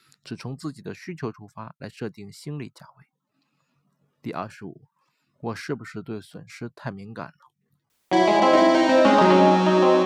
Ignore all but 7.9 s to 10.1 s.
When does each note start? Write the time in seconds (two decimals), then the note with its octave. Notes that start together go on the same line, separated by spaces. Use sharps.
8.11 F#3 E4
8.28 G#3
8.42 C4 E4
8.53 D#4
8.58 E4
8.75 D#4
8.89 C4
9.05 G#3 C#4
9.18 F#3 D#4
9.30 C#4
9.66 D#4
9.82 C4